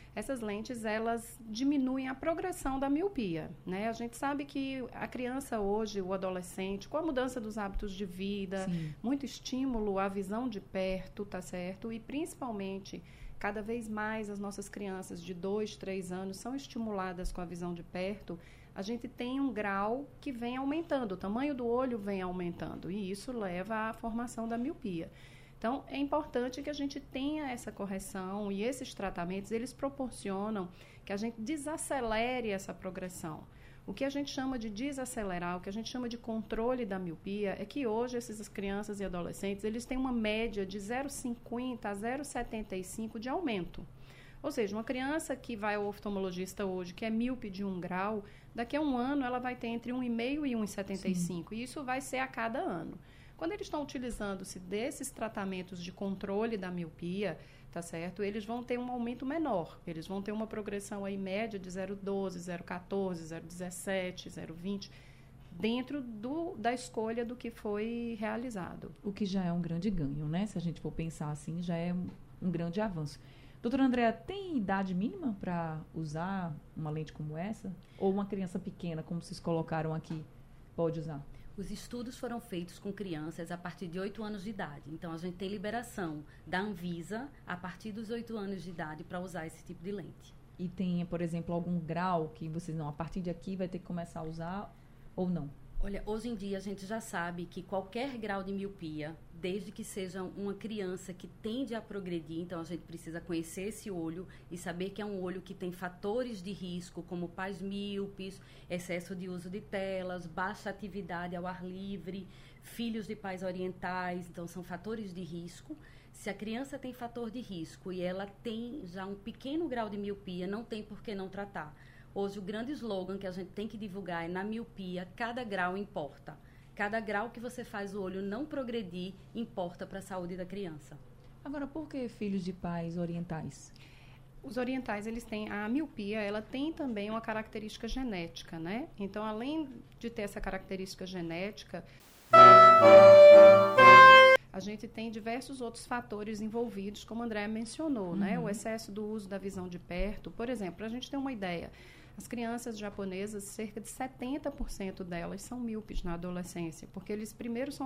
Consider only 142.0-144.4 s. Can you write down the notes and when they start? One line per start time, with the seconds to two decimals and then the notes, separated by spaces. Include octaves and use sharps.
142.33 B2 G3 E5
142.81 A2 G3 D5
143.29 A2 G3
143.77 B2 G3 C5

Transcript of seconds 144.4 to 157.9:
a gente tem diversos outros fatores envolvidos, como a André mencionou, né? uhum. né? O excesso do uso da visão de perto, por exemplo, para a gente ter uma ideia, as crianças japonesas, cerca de 70% delas são míopes na adolescência, porque eles primeiro são